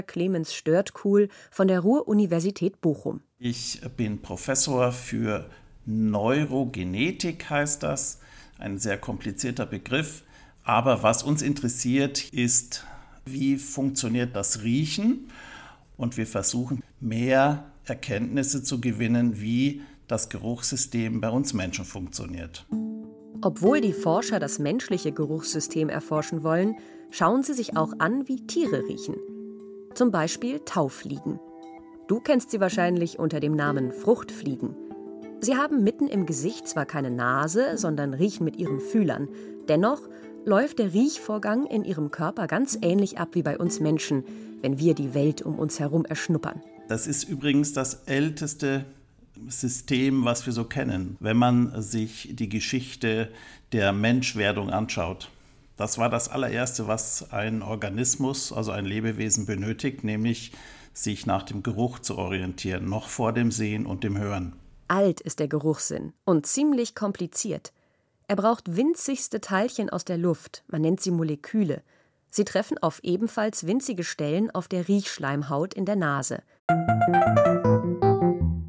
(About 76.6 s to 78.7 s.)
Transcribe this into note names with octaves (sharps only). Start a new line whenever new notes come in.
E3 F5
A2 F5
F5
F3
G5
E5
A2 F5
D5
F3 E5
A2 B4
F3
A2 G4
F3
E2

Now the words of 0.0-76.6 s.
Clemens Störtkuhl von der Ruhr-Universität Bochum. Ich bin Professor für Neurogenetik, heißt das. Ein sehr komplizierter Begriff. Aber was uns interessiert, ist, wie funktioniert das Riechen? Und wir versuchen mehr Erkenntnisse zu gewinnen, wie das Geruchssystem bei uns Menschen funktioniert. Obwohl die Forscher das menschliche Geruchssystem erforschen wollen, schauen sie sich auch an, wie Tiere riechen. Zum Beispiel Taufliegen. Du kennst sie wahrscheinlich unter dem Namen Fruchtfliegen. Sie haben mitten im Gesicht zwar keine Nase, sondern riechen mit ihren Fühlern. Dennoch läuft der Riechvorgang in ihrem Körper ganz ähnlich ab wie bei uns Menschen, wenn wir die Welt um uns herum erschnuppern. Das ist übrigens das älteste System, was wir so kennen, wenn man sich die Geschichte der Menschwerdung anschaut. Das war das allererste, was ein Organismus, also ein Lebewesen benötigt, nämlich sich nach dem Geruch zu orientieren, noch vor dem Sehen und dem Hören. Alt ist der Geruchssinn und ziemlich kompliziert. Er braucht winzigste Teilchen aus der Luft, man nennt sie Moleküle. Sie treffen auf ebenfalls winzige Stellen auf der Riechschleimhaut in der Nase.